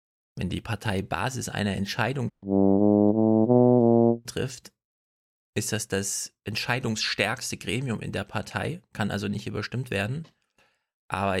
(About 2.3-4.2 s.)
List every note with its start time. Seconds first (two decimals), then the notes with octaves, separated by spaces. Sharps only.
2.45 G2
2.79 G#2
3.13 A2
3.47 B2
3.80 A#2